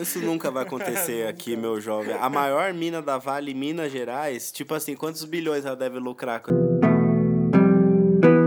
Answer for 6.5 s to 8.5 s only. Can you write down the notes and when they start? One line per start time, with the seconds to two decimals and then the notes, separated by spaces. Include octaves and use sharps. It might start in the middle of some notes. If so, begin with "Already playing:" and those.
Already playing: E2 C3 F3 B3
6.82 E2 B2 A3
7.53 F2 C3 G3
8.23 E3 B3